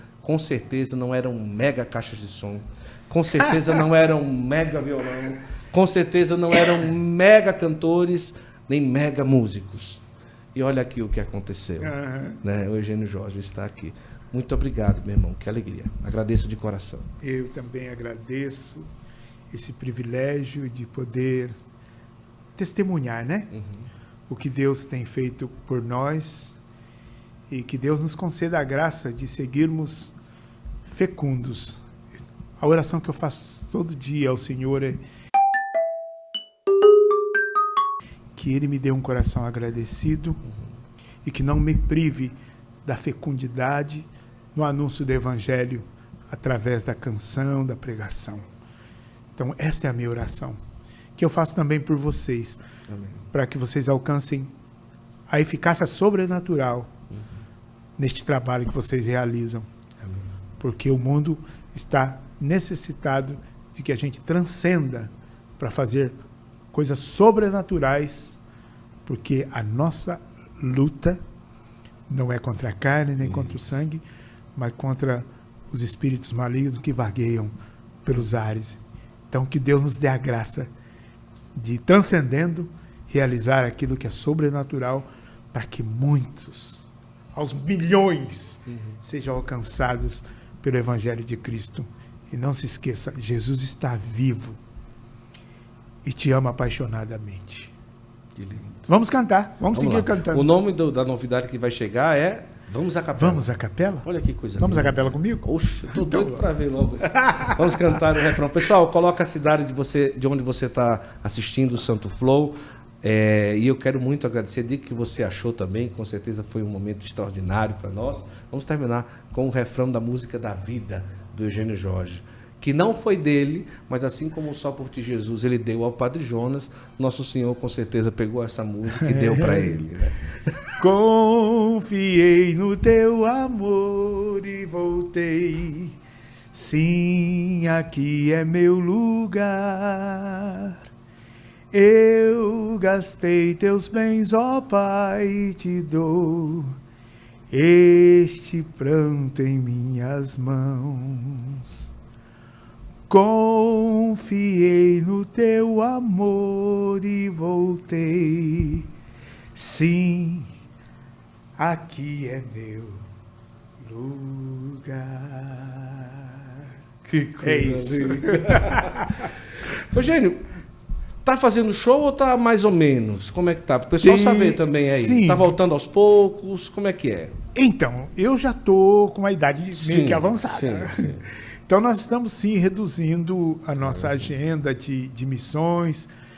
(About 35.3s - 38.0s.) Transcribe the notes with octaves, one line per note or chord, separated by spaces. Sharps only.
G5
A6
E5
F#7
G4
G#4
D6
G6
D#6
C#6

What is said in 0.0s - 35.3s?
Com certeza não eram mega caixas de som. Com certeza não eram mega violão. Com certeza não eram mega cantores nem mega músicos. E olha aqui o que aconteceu. Uhum. Né? O Eugênio Jorge está aqui. Muito obrigado, meu irmão. Que alegria. Agradeço de coração. Eu também agradeço esse privilégio de poder testemunhar, né? Uhum. O que Deus tem feito por nós e que Deus nos conceda a graça de seguirmos fecundos A oração que eu faço todo dia ao Senhor é